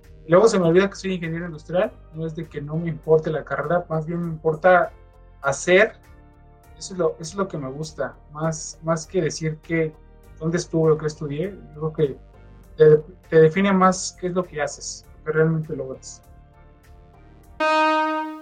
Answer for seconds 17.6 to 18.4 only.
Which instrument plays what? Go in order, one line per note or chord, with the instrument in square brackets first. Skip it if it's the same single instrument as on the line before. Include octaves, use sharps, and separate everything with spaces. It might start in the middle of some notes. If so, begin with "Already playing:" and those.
Already playing: [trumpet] D#4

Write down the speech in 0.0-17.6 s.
luego se me olvida que soy ingeniero industrial. No es de que no me importe la carrera, más bien me importa hacer. Eso es lo, eso es lo que me gusta, más, más que decir que dónde estuvo lo que estudié, creo que te, define más qué es lo que haces, lo que realmente logras.